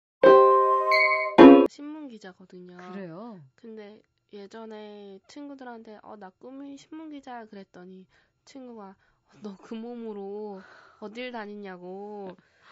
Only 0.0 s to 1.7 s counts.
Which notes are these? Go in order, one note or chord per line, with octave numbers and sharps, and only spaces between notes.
G4 C5 D#5 C6
C7 C#7
C4 C#4 F4 G#4 B4 G#5 A5